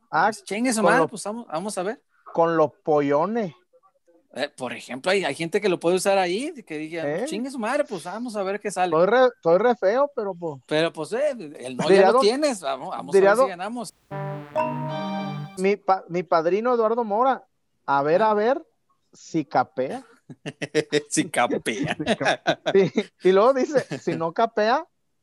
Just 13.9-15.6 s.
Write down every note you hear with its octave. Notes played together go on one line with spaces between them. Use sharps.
D3 G3
B2 D#4 D#5 A#5 B5
G3 G5 D6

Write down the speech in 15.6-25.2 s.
Mi, mi padrino Eduardo Mora, a ver, a ver si capea. si capea. y luego dice, si no capea,